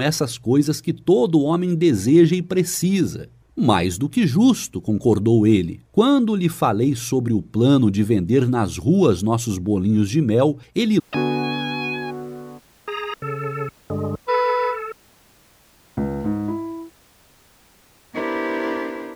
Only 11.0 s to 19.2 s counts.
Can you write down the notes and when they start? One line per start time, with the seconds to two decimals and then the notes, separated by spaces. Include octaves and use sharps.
11.14 D3 B3 F#4 G#5
12.88 G#4 A#5
13.22 C#3 A4
13.90 G2 D3 G#3
14.28 A4 B4
15.97 C#2
16.24 G#2
16.48 E4
18.13 B3 D4 E4 G4 A#4 C5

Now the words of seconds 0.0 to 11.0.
essas coisas que todo homem deseja e precisa. Mais do que justo, concordou ele. Quando lhe falei sobre o plano de vender nas ruas nossos bolinhos de mel, ele